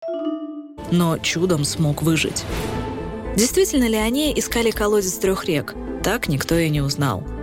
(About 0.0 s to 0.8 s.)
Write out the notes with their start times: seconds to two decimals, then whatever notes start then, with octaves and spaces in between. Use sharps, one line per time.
0.02 E5
0.08 F4
0.14 D4
0.19 D#4
0.25 D4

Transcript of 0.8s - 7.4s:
но чудом смог выжить. Действительно ли они искали колодец трех рек? Так никто и не узнал.